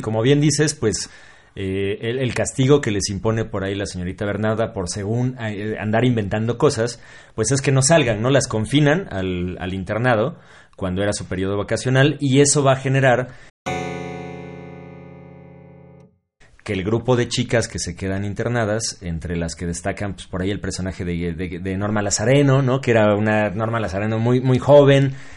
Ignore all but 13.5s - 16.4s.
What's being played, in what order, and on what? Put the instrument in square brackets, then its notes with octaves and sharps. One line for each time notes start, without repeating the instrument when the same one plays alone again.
[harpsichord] F2 C#3 F#5